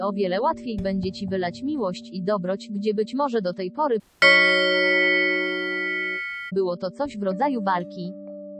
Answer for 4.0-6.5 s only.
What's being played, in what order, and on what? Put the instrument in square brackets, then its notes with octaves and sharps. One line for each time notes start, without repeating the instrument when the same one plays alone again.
[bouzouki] F#3 D#4 [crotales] F6 B6 C#7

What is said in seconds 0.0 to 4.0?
o wiele łatwiej będzie Ci wylać miłość i dobroć, gdzie być może do tej pory